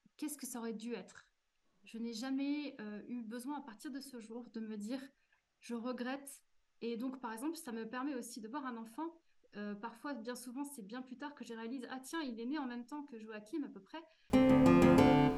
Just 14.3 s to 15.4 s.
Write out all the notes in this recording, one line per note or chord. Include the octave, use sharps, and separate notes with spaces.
D3 C4
D2
F3
D2 C4
D3